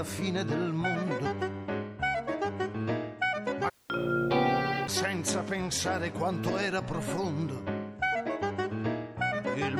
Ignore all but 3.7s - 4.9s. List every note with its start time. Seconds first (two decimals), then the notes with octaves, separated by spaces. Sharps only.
3.90 A#1 C#3 F4
4.31 B3 C#4 G4